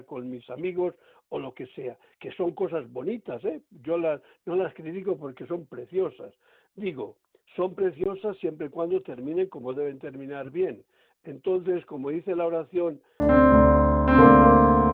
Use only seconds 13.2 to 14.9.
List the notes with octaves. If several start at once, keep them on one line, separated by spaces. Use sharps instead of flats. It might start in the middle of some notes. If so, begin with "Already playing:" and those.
Already playing: D2 D3 D4
C4
D2 D3
C4
D2 D3 A#3
A#3